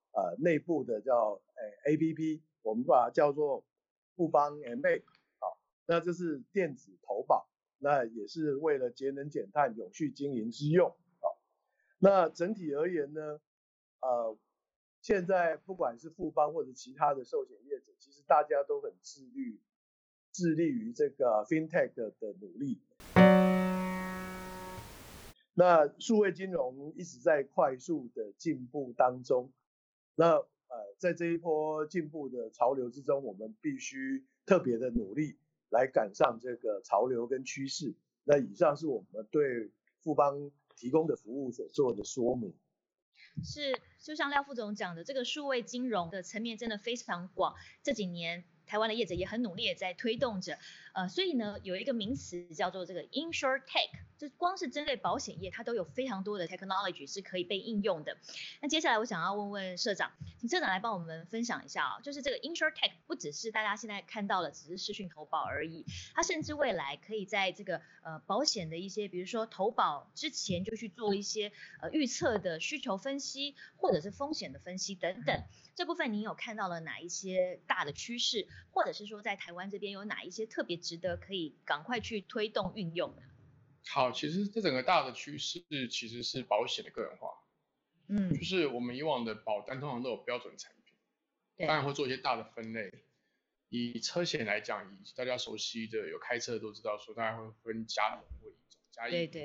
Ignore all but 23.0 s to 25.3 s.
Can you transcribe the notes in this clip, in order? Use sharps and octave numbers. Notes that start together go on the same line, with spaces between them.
F#3 D5